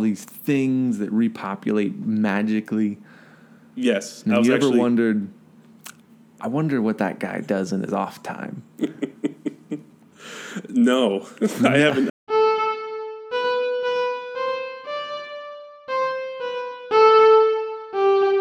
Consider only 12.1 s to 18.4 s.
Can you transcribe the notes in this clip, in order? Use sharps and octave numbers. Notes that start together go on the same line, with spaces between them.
A4
B4
B4
C5
D5
C5
B4
A4
G4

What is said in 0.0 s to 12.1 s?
these things that repopulate magically? Yes. And I was you ever actually wondered, I wonder what that guy does in his off time? no. I haven't